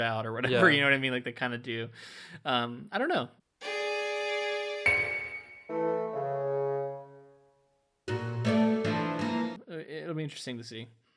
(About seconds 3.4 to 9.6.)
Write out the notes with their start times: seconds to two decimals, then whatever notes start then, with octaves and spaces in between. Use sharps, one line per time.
3.61 G#4 D5
4.86 C#7
5.69 E3 A3
6.13 C#3
8.08 A#2 F#4
8.45 A3 C#5 D5
8.84 E3 F3 D4
9.19 E3 A#3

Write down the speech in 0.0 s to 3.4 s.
out or whatever. Yeah. You know what I mean? Like they kind of do. Um, I don't know.